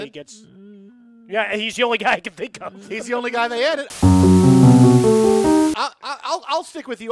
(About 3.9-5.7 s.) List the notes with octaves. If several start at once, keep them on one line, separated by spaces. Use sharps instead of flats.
F#2
F#3
C3
B2
F#4
A3
G4
D#4